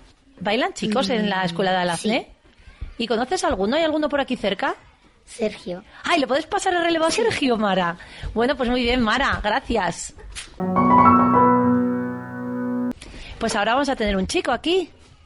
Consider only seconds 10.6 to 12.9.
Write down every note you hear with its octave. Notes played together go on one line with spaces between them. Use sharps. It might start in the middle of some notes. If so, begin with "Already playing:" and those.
Already playing: F#3
B2 C#6
B5
C#6
B2 E6
C#6
B3 B5
B2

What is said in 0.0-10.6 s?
¿Bailan chicos en la escuela de Alazne? ¿Y conoces alguno? ¿Hay alguno por aquí cerca? Sergio. Ay, ¿le puedes pasar el relevo a Sergio, Mara? Bueno, pues muy bien, Mara, gracias.